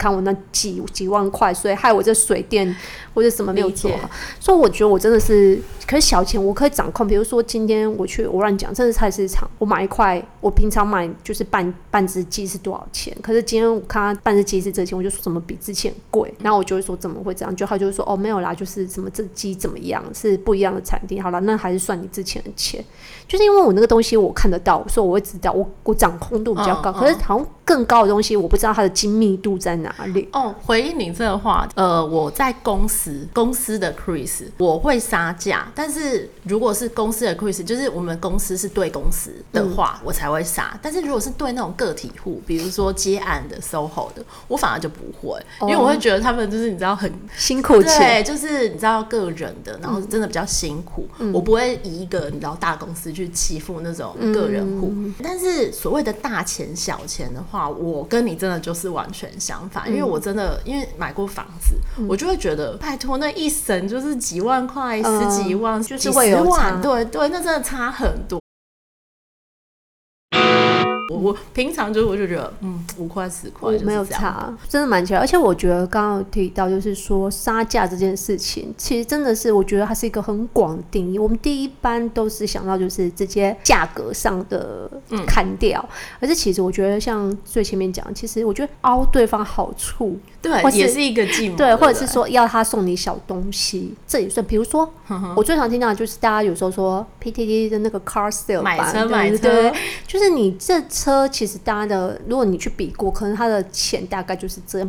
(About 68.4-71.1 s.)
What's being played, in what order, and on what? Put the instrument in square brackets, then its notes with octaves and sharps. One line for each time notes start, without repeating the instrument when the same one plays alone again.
[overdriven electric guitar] A#2 E3 [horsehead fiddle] A3 B4 [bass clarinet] F#4 [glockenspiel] D#6 D7 F7